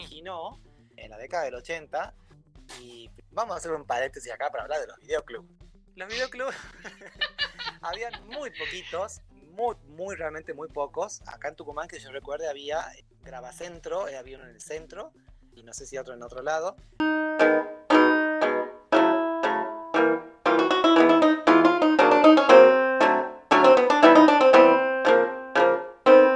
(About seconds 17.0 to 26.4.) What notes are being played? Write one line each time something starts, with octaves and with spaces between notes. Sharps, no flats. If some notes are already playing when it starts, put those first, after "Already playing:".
Already playing: D#4
D#3 G#3 B3
B2 G#3 B3 D#4
B2 G#3 B3
C#3 F#3 A3 E4
C#3 F#3 A3
E3 G3 A#3
E3 G3 A#3 F4
F#4
F#4
E4
E3 G#3 B3
E4
D#4
E3 G#3 B3 F4
F4
D#4
C#3 F#3 A#3 D4
D4
D#4
C#4
C#3 F#3 A#3 C4
D3 F#3 A3
D3 F#3 A3 C#4
C4
B3
D4
E3 G3 B3 E4
D#4
D4
C4
E3 G3 B3 C4
C#3 F3 A#3
C#3 F3 A#3
D#3 G3 B3 C4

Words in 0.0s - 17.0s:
originó en la década del 80 y vamos a hacer un paréntesis acá para hablar de los videoclubs. Los videoclubs habían muy poquitos, muy, muy realmente muy pocos. Acá en Tucumán, que yo recuerde, había Gravacentro, eh, había uno en el centro y no sé si otro en otro lado.